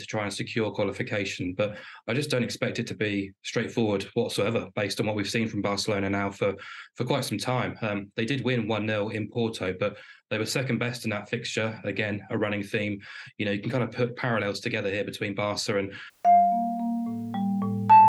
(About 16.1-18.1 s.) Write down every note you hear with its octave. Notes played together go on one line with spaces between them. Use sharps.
G3 F5
A#3
A#3
A2
G3
A2
A#2 A5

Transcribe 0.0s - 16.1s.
to try and secure qualification. But I just don't expect it to be straightforward whatsoever, based on what we've seen from Barcelona now for for quite some time. Um, they did win one 0 in Porto, but they were second best in that fixture. Again, a running theme. You know, you can kind of put parallels together here between Barca and,